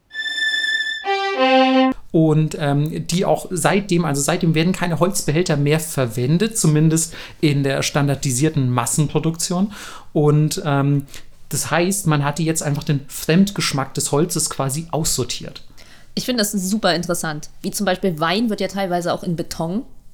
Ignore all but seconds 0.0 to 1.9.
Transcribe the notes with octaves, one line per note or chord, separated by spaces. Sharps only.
A6
G4
C4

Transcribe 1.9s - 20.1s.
und ähm, die auch seitdem, also seitdem werden keine Holzbehälter mehr verwendet, zumindest in der standardisierten Massenproduktion. Und ähm, das heißt, man hatte jetzt einfach den Fremdgeschmack des Holzes quasi aussortiert. Ich finde das super interessant. Wie zum Beispiel Wein wird ja teilweise auch in Beton